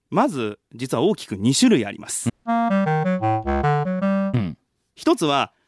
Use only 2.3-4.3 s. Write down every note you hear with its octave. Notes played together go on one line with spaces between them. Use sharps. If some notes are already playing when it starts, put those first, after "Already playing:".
A#3
G3
D#3
F#3
A2
C#2
D3
F#3
G3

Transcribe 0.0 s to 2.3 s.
まず、実は大きく2種類あります。